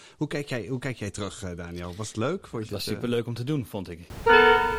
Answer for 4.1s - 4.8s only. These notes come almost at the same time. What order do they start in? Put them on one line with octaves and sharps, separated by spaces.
A#4 B3 A4